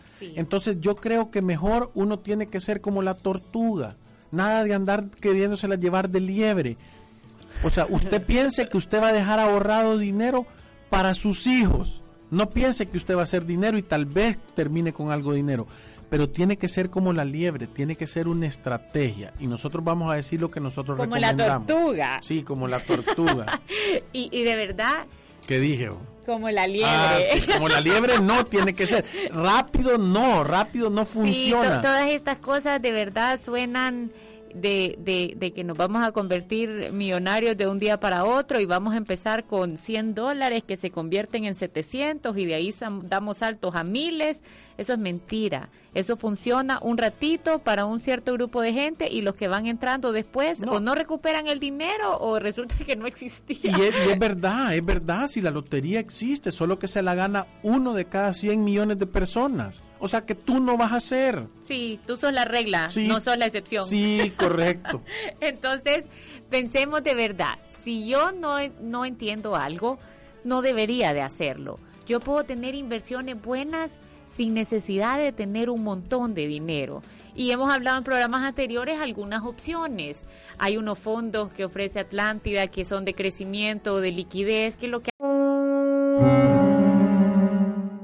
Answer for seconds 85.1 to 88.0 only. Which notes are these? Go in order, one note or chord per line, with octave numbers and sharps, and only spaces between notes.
C#4
C3 C4
G3 G#3